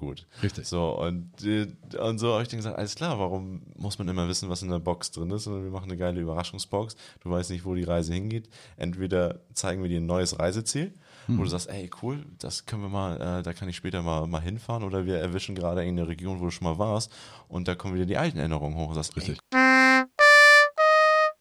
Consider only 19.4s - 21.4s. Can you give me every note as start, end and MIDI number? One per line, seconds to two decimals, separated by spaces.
19.54 19.99 60
20.20 20.64 74
20.78 21.27 75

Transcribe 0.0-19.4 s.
gut. Richtig. So, und, und so habe ich dann gesagt, alles klar, warum muss man immer wissen, was in der Box drin ist, sondern wir machen eine geile Überraschungsbox. Du weißt nicht, wo die Reise hingeht. Entweder zeigen wir dir ein neues Reiseziel, hm. wo du sagst, ey, cool, das können wir mal, äh, da kann ich später mal, mal hinfahren, oder wir erwischen gerade eine Region, wo du schon mal warst, und da kommen wieder die alten Erinnerungen hoch und sagst, Richtig.